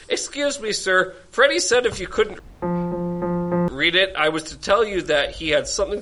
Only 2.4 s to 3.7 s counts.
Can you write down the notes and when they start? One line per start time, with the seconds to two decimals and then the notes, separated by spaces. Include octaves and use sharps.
2.62 F3
2.92 F3
3.22 F3
3.52 F3